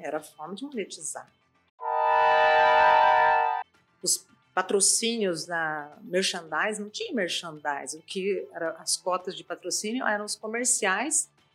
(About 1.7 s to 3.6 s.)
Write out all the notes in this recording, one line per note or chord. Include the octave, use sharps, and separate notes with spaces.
A#4 D#5 F#5 G5 A5 B5